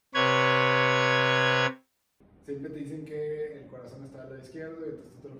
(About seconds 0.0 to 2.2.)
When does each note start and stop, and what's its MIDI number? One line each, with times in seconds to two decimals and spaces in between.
0.14 1.66 48
0.14 1.66 71
0.14 1.66 73
0.14 1.66 92